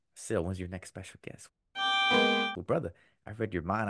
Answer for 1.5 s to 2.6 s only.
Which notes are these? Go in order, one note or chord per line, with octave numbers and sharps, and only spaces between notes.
G5 D6
G#3 A#3 B3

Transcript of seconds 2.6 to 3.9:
Well, brother, I read your mind.